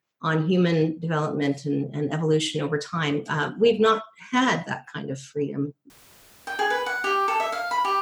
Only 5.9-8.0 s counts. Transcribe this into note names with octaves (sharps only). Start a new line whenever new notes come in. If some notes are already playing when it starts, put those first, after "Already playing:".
G5
G#4
B4
F#5
G4
A4
E5
F5
B5
G4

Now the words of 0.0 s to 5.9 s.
on human development and, and evolution over time. Uh, we've not had that kind of freedom